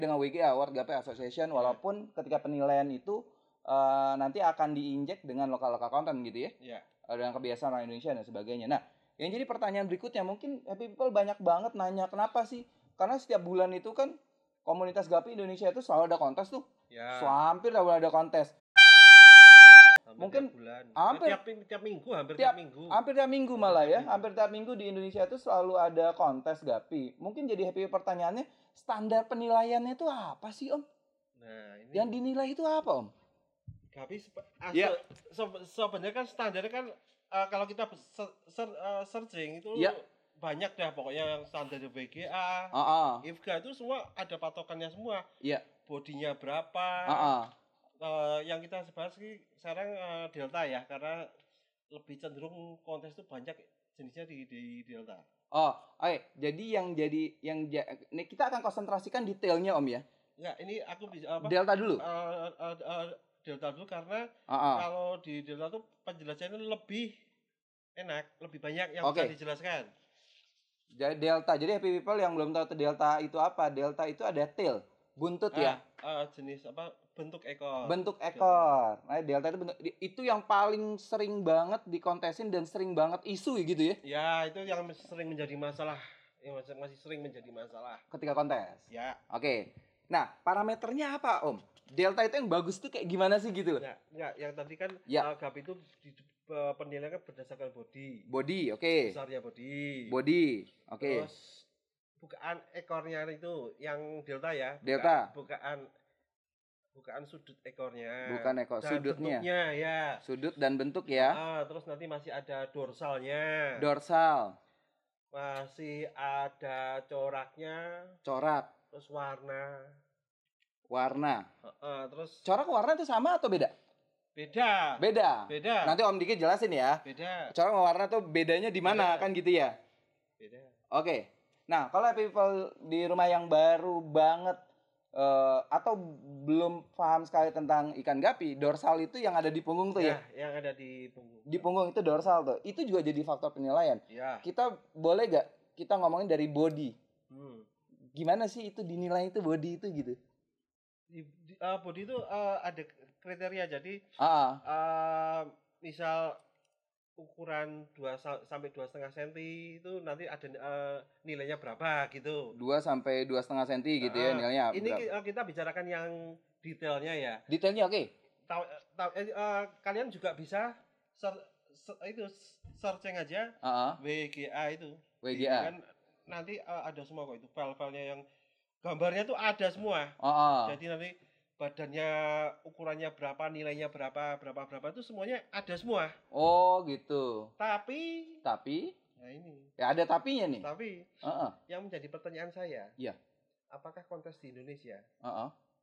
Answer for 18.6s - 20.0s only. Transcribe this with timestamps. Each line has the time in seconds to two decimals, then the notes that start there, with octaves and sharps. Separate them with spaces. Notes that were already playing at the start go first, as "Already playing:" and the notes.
18.77 G5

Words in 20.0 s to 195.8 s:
hampir mungkin tiap bulan hampir- tiap, tiap minggu hampir tiap- tiap, minggu Hampir tiap minggu malah ya, minggu. hampir tiap minggu di Indonesia itu selalu ada kontes Gapi. Mungkin jadi happy pertanyaannya standar penilaiannya itu apa sih Om? nah ini Yang dinilai itu apa Om? Tapi sep- ah, Iya. se- se- sebenarnya kan standarnya kan eh, kalau kita se- ser- eh, searching itu Iya. Banyak dah pokoknya yang standar VGA, Ah, ah. IFGA itu semua ada patokannya semua. Iya. Bodinya berapa? Ah, ah. Eh, yang kita bahas sih sekarang eh, Delta ya karena lebih cenderung kontes itu banyak jenisnya di, di Delta. Oh, oke. Jadi yang jadi yang ja- ini kita akan konsentrasikan detailnya Om ya. Ya ini aku bisa apa? Delta dulu. eh, eh, eh, Delta dulu karena Ah, ah. kalau di Delta tuh penjelasannya lebih enak, lebih banyak yang Oke. bisa dijelaskan. Jadi delta. Jadi happy people yang belum tahu delta itu apa? Delta itu ada tail. buntut Ah, ya ah, jenis apa bentuk ekor. bentuk ekor nah delta itu bentuk itu yang paling sering banget dikontesin dan sering banget isu gitu ya Ya, itu yang sering menjadi masalah. Yang masih, masih sering menjadi masalah. ketika kontes Ya, oke nah parameternya apa om delta itu yang bagus tuh kayak gimana sih gitu loh ya, ya yang tadi kan Ya. uh, GAP itu di, uh, penilaian kan berdasarkan body. body oke Besarnya body. body oke Terus bukaan ekornya itu yang delta ya. buka- Delta. Bukaan bukaan sudut ekornya. Bukan ekor, Dan sudutnya. bentuknya, ya. sudut dan bentuk ya Ah, terus nanti masih ada dorsalnya. dorsal masih ada coraknya, corak terus warna. warna Heeh, terus corak warna itu sama atau beda beda. beda Beda. nanti om dikit jelasin ya Beda. corak warna tuh bedanya di mana kan gitu ya Beda. Oke. Nah, kalau people di rumah yang baru banget eh, atau belum paham sekali tentang ikan gapi, dorsal itu yang ada di punggung tuh ya. Ya, yang ada di punggung. Di punggung itu dorsal tuh. Itu juga jadi faktor penilaian. Ya. Kita boleh gak kita ngomongin dari body? Hmm. Gimana sih itu dinilai itu body itu gitu? Eh, body itu eh, ada kriteria. Jadi Ah, eh, misal ukuran 2 sampai dua setengah senti itu nanti ada eh, nilainya berapa gitu. 2 sampai dua setengah senti gitu ya Ah, nilainya. Ini berapa? ki- kita bicarakan yang detailnya ya. Detailnya oke. Eh, eh, kalian juga bisa ser- ser- itu searching aja Ah, ah. WGA itu. WGA. Kan nanti eh, ada semua kok itu file-filenya yang gambarnya tuh ada semua. Ah, ah. Jadi nanti badannya ukurannya berapa, nilainya berapa, berapa berapa itu semuanya ada semua. Oh, gitu. Tapi Tapi nah ini, ya ada tapinya nih. tapi Ah, ah. yang menjadi pertanyaan saya, Iya. apakah kontes di Indonesia Ah, ah.